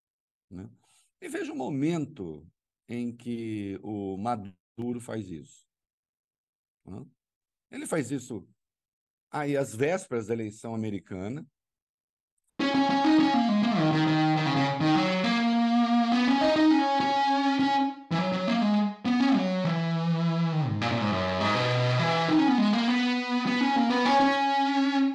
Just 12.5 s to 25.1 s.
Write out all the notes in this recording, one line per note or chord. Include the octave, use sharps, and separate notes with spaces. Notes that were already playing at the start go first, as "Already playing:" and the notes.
C#4
C#4
C#4
D#4
C#4
A#3
G#3
A#3
D#3
D#3
D#3
D#3
C#3
C#3
D#3
F#3
A#3
B3
C#4
D#4
D#4
C#4
C#4
C#4
E3
F#3
F#3
A#3
G#3
B3
C#4
F#3
E3
D#3
G#2
A#2
A#2
G#2
F#2
G#2
B2
E3
D#4
C#4
B3
G#3
A#3
B3
B3
C#4
A#3
B3
C#4
C#4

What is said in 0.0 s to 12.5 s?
Né? E veja o momento em que o Maduro faz isso. Né? Ele faz isso aí às vésperas da eleição americana,